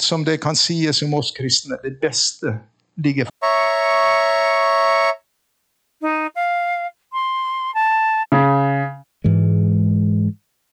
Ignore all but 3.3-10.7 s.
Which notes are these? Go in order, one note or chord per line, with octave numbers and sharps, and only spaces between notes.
C#5 E5 A#5 C#6
D#4
F5
C6
A5
C#3
G#2 E3 G#3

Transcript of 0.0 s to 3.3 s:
som det kan sies om oss kristne. Det beste ligger